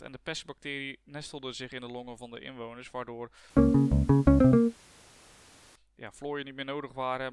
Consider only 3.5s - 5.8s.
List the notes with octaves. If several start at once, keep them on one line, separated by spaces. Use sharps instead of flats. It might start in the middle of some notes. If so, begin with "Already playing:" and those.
C#2 A#3 C#4
C#3
C#2
C#3
C#2 C#4
C3 C4
A#3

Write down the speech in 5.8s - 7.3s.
ja, vlooien niet meer nodig waren.